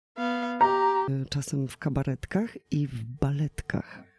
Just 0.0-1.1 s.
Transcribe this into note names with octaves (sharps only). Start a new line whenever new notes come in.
B3 F5
G4 A#5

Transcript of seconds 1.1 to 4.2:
czasem w kabaretkach i w baletkach.